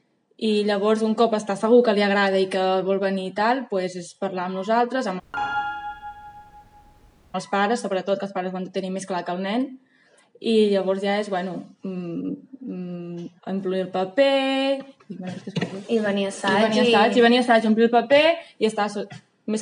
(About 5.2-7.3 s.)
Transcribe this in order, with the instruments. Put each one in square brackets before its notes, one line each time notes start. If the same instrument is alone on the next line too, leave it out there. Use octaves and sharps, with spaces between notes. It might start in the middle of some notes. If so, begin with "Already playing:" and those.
[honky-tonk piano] G#5 F6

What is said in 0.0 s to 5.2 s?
I llavors, un cop està segur que li agrada i que vol venir i tal, pues, és parlar amb nosaltres, amb